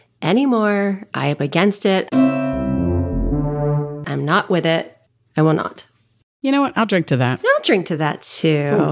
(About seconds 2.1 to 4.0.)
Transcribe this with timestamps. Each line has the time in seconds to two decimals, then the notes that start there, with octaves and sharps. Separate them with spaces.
2.12 C#3 C4 E5
2.53 C2
2.78 F2
3.13 F1
3.32 D3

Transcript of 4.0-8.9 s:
I'm not with it. I will not. You know what? I'll drink to that. I'll drink to that too.